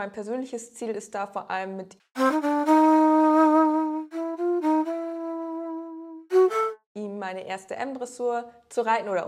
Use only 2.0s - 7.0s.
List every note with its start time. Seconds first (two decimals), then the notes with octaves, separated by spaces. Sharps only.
2.16 C4
2.31 D#4
2.41 D4
2.65 D#4
4.12 E4
4.37 F4
4.61 D#4
4.85 E4
6.32 F#4
6.49 A4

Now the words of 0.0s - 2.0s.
mein persönliches Ziel ist da vor allem mit